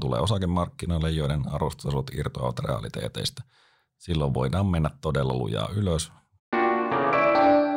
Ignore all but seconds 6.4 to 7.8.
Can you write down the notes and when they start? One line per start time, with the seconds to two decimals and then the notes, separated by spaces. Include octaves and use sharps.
6.53 A#3 D4 F4 F#4 G5
6.91 E2 C#3 A#3 A4 D6
7.13 E4 D5 C#6 D7
7.35 D4 G5